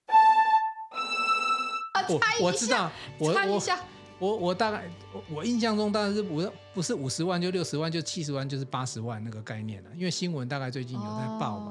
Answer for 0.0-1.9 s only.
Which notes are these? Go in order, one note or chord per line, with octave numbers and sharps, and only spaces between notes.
A5
E6